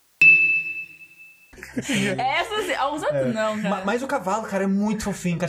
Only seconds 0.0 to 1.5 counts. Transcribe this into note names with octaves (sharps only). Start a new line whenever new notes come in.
E7